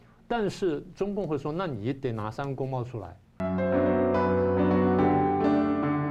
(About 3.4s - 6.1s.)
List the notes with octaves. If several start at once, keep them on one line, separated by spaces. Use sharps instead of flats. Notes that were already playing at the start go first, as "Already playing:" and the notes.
Already playing: F#2 E5
C5
F#3 B3 D4
C5
F#2 B4
F#3 B3 D4
F#4
D3 G4
A3 D4
D3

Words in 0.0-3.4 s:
但是中共会说，那你得拿三个公报出来，